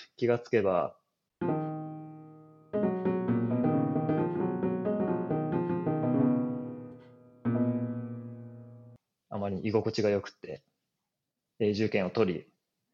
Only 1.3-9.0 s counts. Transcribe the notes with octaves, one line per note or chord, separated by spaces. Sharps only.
F3
D#3
G#3
F#3
F#3
A#2
B2
D#3
C#3
D#3
D#3
F3
F3
F#3
F#3
G#3
F#3
F3
D#3
F3
F3
D#3
B2
C#3
B2
A#2
B2